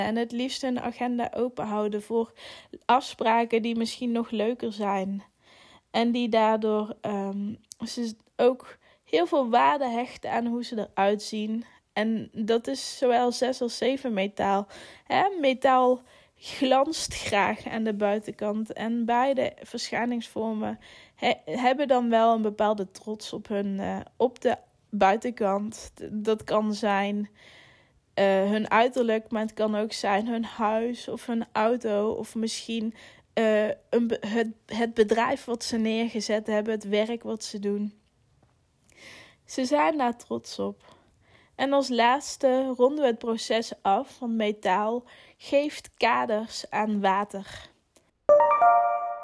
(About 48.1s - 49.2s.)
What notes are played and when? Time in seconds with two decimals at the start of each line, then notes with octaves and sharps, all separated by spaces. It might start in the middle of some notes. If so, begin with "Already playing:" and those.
48.29 D5
48.40 A#5
48.51 D6
48.62 F5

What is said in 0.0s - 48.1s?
En het liefst hun agenda open houden voor afspraken die misschien nog leuker zijn. En die daardoor um, ze ook heel veel waarde hechten aan hoe ze eruit zien. En dat is zowel 6 als 7 metaal. Metaal glanst graag aan de buitenkant. En beide verschijningsvormen hebben dan wel een bepaalde trots op, hun, uh, op de buitenkant. Dat kan zijn uh, hun uiterlijk, maar het kan ook zijn hun huis of hun auto. Of misschien uh, een, het, het bedrijf wat ze neergezet hebben, het werk wat ze doen. Ze zijn daar trots op. En als laatste ronden we het proces af, want metaal geeft kaders aan water.